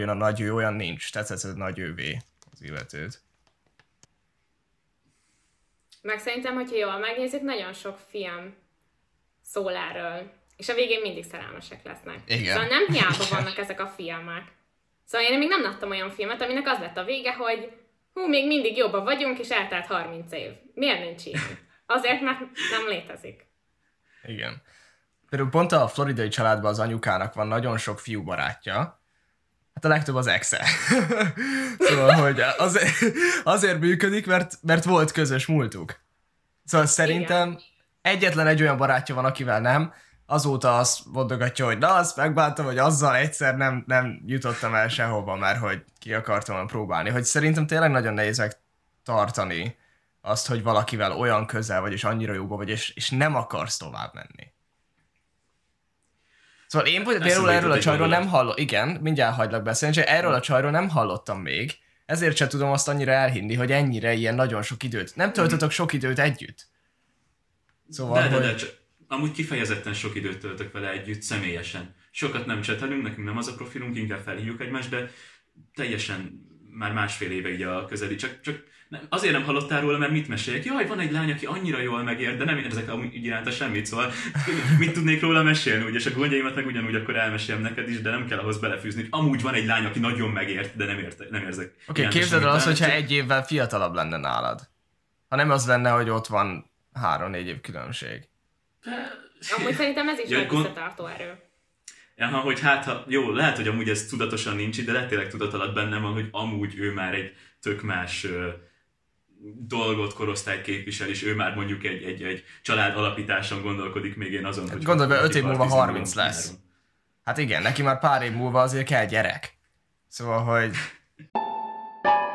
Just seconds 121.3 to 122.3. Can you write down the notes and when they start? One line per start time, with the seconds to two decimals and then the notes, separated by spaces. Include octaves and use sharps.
121.35 A5
122.04 D5 G#5 A#5 B5